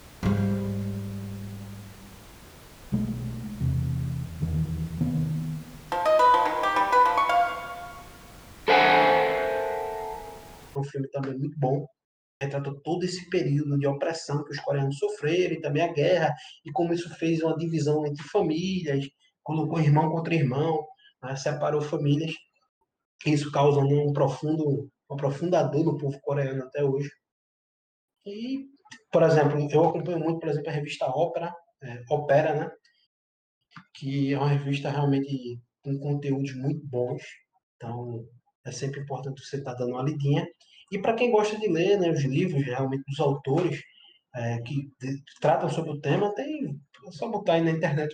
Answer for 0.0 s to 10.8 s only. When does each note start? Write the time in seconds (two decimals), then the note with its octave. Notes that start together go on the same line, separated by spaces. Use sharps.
0.23 G#2 G3
2.92 B1 B2 G#3 A3
3.60 E2 C3
4.40 D#1 E2 D#3 E3
5.01 C3 D#3 A#3 B3
5.92 F3
6.06 D#5
6.19 B4
6.34 F3
6.46 D#3
6.63 G4
6.76 G3
6.92 B4
7.06 F3
7.17 C#6
7.29 F5
8.68 A4 A#4 C5 E5 F#5 G#5